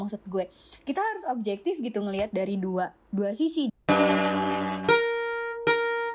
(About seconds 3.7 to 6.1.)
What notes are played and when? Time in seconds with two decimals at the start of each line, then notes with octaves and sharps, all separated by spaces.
3.89 F#2
4.89 A#4
5.67 A#4